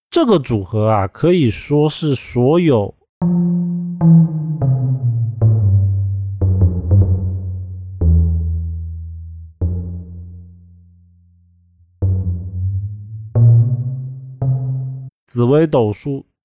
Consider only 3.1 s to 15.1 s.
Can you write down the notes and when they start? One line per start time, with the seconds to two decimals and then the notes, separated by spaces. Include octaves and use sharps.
3.22 F3
4.01 E3
4.21 D#3
4.42 D3
4.62 C3
4.82 B2
5.01 A#2
5.21 A2
5.42 A2
5.61 G2
6.41 F#2
6.61 F2
6.91 G2
7.01 F#2
8.01 E2
9.61 F2
12.02 F#2
12.22 F2
12.42 F#2
12.61 G2
12.82 G#2
13.08 A2
13.35 A#2
13.62 C3
14.42 C3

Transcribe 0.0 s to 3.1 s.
这个组合啊，可以说是所有